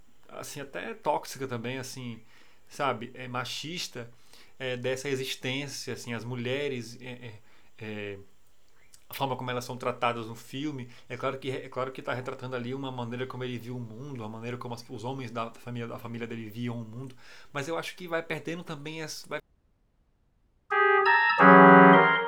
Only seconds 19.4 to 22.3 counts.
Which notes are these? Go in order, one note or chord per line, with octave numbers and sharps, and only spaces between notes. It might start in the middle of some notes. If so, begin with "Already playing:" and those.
G4 G#4
A5 A#5 E6 G#6
E3 F#3 C#4 G4 G#4
A#4 C6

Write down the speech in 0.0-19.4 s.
assim até tóxica também, assim, sabe, é machista é, dessa existência, assim, as mulheres é, é, é a forma como elas são tratadas no filme. É claro que é claro que está retratando ali uma maneira como ele viu o mundo, a maneira como os homens da família da família dele viam o mundo. Mas eu acho que vai perdendo também, vai